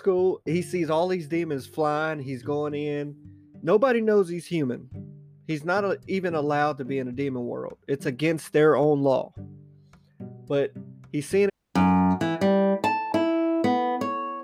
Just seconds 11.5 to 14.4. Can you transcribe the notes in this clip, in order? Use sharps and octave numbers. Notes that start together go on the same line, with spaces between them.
F#2
E3
G3
A5
E4
B3
C#5